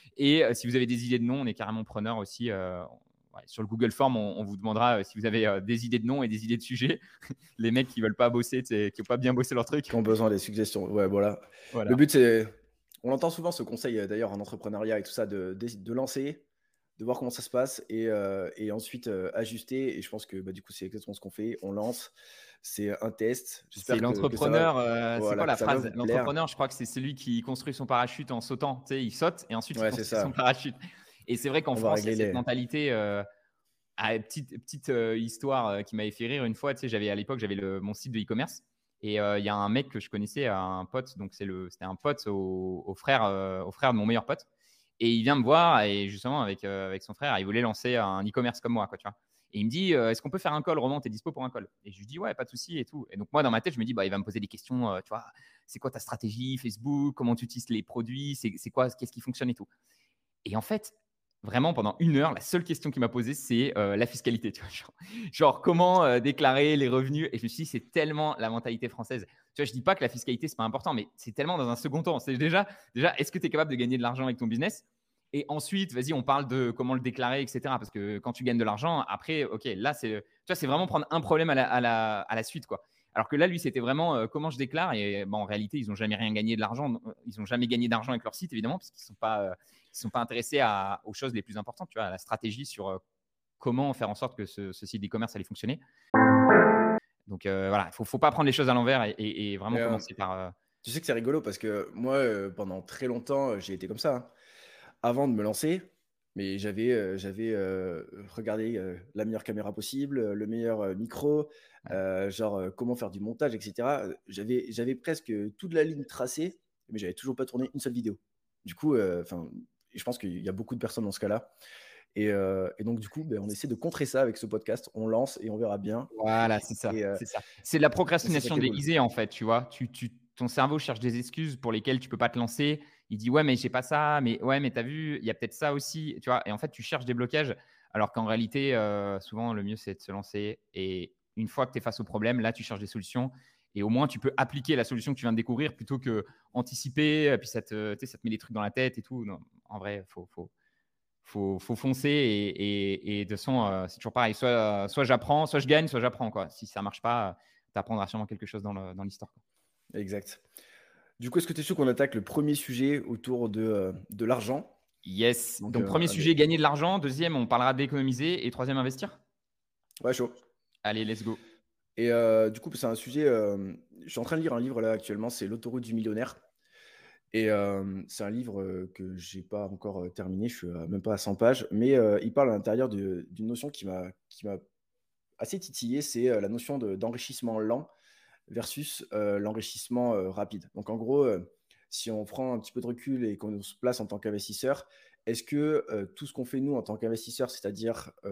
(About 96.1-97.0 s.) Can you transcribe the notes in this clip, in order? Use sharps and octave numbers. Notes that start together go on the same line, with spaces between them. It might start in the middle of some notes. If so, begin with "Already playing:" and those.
A2 C4
F3 G#3 A3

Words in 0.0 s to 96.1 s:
Et si vous avez des idées de nom, on est carrément preneur aussi sur le Google Form, on, vous demandera euh, si vous avez euh, des idées de noms et des idées de sujets. les mecs qui veulent pas bosser, qui n'ont pas bien bossé leur truc. Qui ont besoin des suggestions. Ouais, voilà. Le but, c'est. On entend souvent ce conseil euh, d'ailleurs en entrepreneuriat et tout ça, de, de, lancer, de voir comment ça se passe et, et ensuite ajuster. Et je pense que bah, du coup, c'est exactement ce qu'on fait. On lance, c'est un test. C'est l'entrepreneur, c'est quoi la phrase L'entrepreneur, je crois que c'est celui qui construit son parachute en sautant. Tu sais, il saute et ensuite il construit son parachute. Et c'est vrai qu'en France, il y a cette mentalité. Euh, ah, petite petite euh, histoire euh, qui m'avait fait rire une fois. Tu sais, j'avais à l'époque, j'avais mon site de e-commerce. Et il y a un mec que je connaissais, un pote, donc c'était un pote au, frère, au frère de mon meilleur pote. Et il vient me voir et justement avec, avec son frère, il voulait lancer un e-commerce comme moi, quoi, tu vois. Et il me dit, est-ce qu'on peut faire un call, Roman, t'es dispo pour un call? Et je lui dis, ouais, pas de souci et tout. Et donc, moi, dans ma tête, je me dis, bah, il va me poser des questions, tu vois, c'est quoi ta stratégie? Facebook, comment tu utilises les produits, c'est quoi, qu'est-ce qui fonctionne et tout? Et en fait, vraiment pendant une heure, la seule question qu'il m'a posée, c'est euh, la fiscalité. Genre, comment euh, déclarer les revenus Et je me suis dit, c'est tellement la mentalité française. Tu vois, je dis pas que la fiscalité, c'est pas important, mais c'est tellement dans un second temps. C'est déjà, déjà est-ce que tu es capable de gagner de l'argent avec ton business? Et ensuite, vas-y, on parle de comment le déclarer, etc. Parce que quand tu gagnes de l'argent, après, ok, là, c'est, vraiment prendre un problème à la, à la, à la suite, quoi. Alors que là, lui, c'était vraiment euh, comment je déclare. Et bon, en réalité, ils n'ont jamais rien gagné de l'argent. Ils n'ont jamais gagné d'argent avec leur site, évidemment, parce qu'ils ne sont, pas, euh, sont pas intéressés à, aux choses les plus importantes, tu vois, à la stratégie sur euh, comment faire en sorte que ce, site e-commerce allait fonctionner.